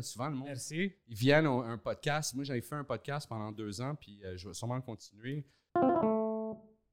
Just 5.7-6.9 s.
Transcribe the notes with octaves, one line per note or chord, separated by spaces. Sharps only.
F4
C4
F4
E4
A3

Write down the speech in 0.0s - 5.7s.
Souvent, le monde, Merci. ils viennent à un podcast. Moi, j'avais fait un podcast pendant deux ans, puis euh, je vais sûrement le continuer.